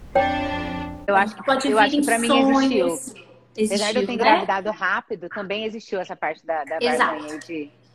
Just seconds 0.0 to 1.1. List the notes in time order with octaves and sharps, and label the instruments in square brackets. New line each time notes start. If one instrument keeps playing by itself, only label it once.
[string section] F2 D4 [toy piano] C#5 G5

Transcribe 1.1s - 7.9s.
eu acho que pode eu acho que para mim existiu. existiu. Apesar de eu ter né? engravidado rápido, também existiu essa parte da, da barganha de,